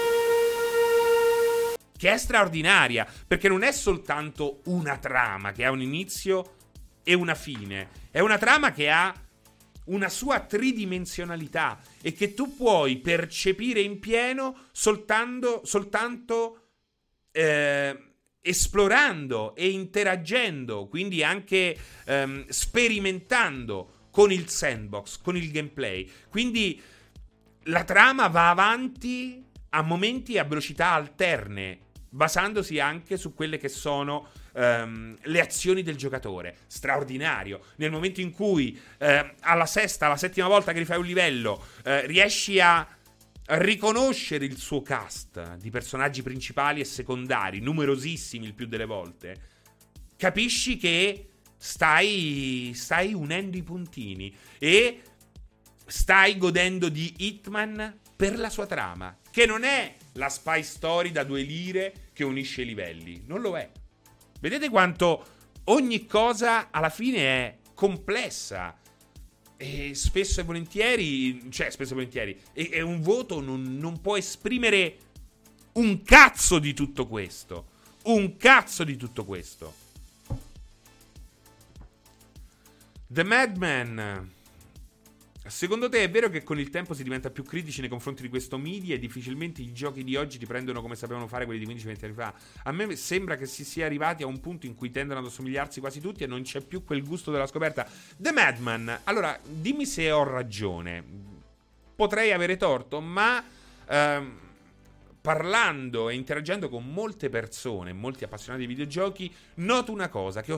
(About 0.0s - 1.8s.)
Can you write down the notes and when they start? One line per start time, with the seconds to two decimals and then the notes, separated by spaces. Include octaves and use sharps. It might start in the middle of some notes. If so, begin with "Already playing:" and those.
Already playing: A#4
0.31 A#4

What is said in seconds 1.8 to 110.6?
che è straordinaria. Perché non è soltanto una trama che ha un inizio e una fine, è una trama che ha una sua tridimensionalità e che tu puoi percepire in pieno soltanto, soltanto eh, esplorando e interagendo, quindi anche ehm, sperimentando con il sandbox, con il gameplay. Quindi la trama va avanti a momenti a velocità alterne, basandosi anche su quelle che sono um, le azioni del giocatore. Straordinario. Nel momento in cui uh, alla sesta, alla settima volta che rifai un livello, uh, riesci a riconoscere il suo cast di personaggi principali e secondari, numerosissimi il più delle volte, capisci che stai, stai unendo i puntini e stai godendo di Hitman per la sua trama, che non è la spy story da due lire che unisce i livelli, non lo è. Vedete quanto ogni cosa alla fine è complessa. E spesso e volentieri, cioè spesso e volentieri, e, e un voto non, non può esprimere un cazzo di tutto questo. Un cazzo di tutto questo. The Madman. Secondo te è vero che con il tempo si diventa più critici nei confronti di questo media e difficilmente i giochi di oggi riprendono come sapevano fare quelli di 15-20 anni fa? A me sembra che si sia arrivati a un punto in cui tendono ad assomigliarsi quasi tutti e non c'è più quel gusto della scoperta. The Madman, allora dimmi se ho ragione. Potrei avere torto, ma... Ehm, parlando e interagendo con molte persone, molti appassionati di videogiochi, noto una cosa che ho